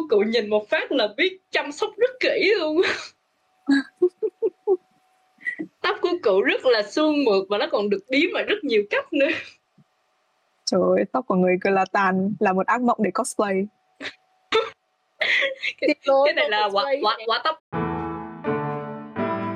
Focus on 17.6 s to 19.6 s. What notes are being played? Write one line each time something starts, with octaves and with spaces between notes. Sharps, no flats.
E2 E3 A3
D3 A3 D4
A2 G3 E4